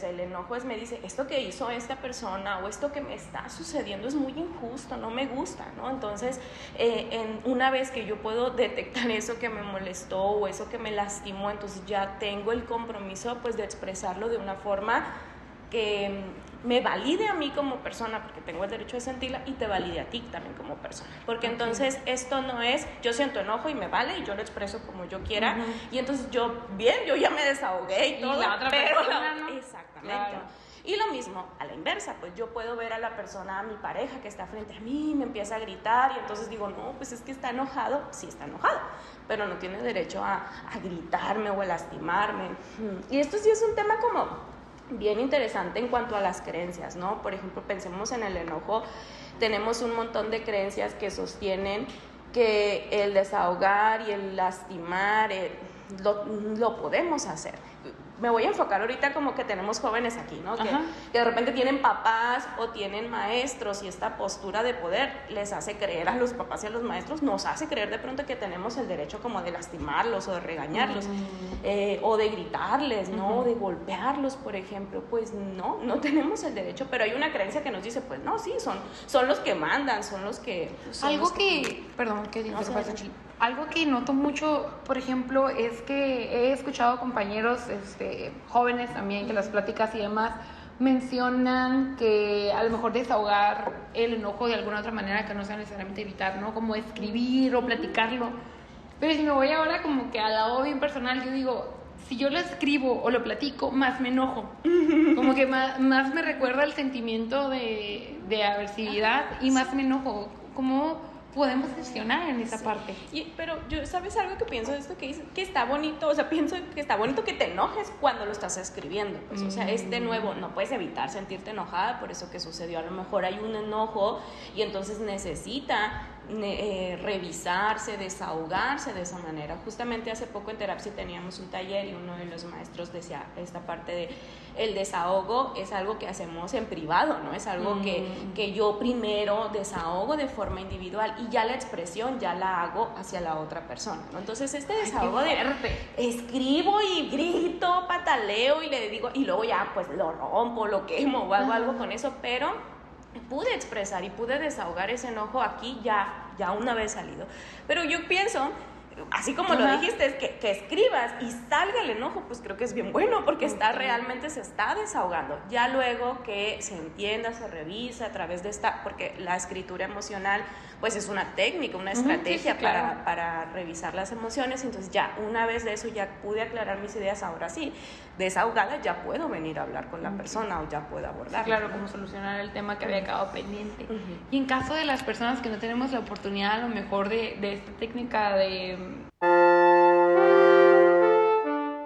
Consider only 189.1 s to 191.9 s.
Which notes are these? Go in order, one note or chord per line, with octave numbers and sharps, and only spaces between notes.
F3 A5
G4
A4
D4